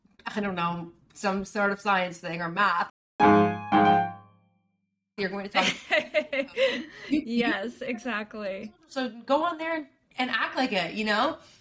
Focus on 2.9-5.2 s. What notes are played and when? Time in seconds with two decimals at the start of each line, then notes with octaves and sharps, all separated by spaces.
3.20 G#2 F3 G#3 G#5
3.72 G#2 F3 G#3 G5
3.85 G5